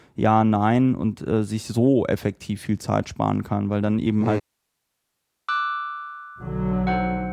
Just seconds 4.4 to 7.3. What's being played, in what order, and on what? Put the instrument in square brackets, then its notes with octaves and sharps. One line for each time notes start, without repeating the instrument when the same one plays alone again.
[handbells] D6 E6 F#6
[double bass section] B1 D3 F#3
[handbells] D#4 C5 F#5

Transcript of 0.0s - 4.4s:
Ja, nein und äh, sich so effektiv viel Zeit sparen kann, weil dann eben halt